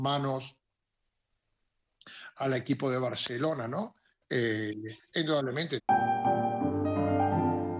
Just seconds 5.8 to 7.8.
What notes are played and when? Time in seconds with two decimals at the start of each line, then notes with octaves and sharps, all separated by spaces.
5.89 A#2 G3 G5
6.24 A#2 G3 G5
6.61 G2 D3 G3
6.85 D#5
6.96 G2 D3 G3 F5
7.07 F5
7.19 G5
7.32 F2 D3 F3 A5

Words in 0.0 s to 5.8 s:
manos al equipo de Barcelona, ¿no? indudablemente